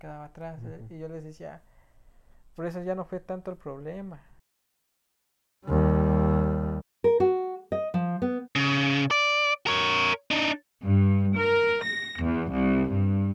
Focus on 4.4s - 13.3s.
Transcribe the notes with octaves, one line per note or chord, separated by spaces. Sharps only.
D#2 G3
A#4
F#4
D#5
F3
B3
C#3
D5
A#4 C#5
D4 D#4
G2
A#4
A#6
E2
C2
G2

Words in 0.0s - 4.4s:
quedaba atrás. ¿eh? Y yo les decía, por eso ya no fue tanto el problema.